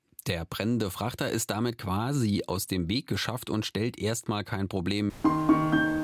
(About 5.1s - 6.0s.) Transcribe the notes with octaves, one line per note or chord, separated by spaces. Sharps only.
D#3 C6
D#3 C#6
D#3 G6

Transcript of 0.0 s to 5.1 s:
Der brennende Frachter ist damit quasi aus dem Weg geschafft und stellt erstmal kein Problem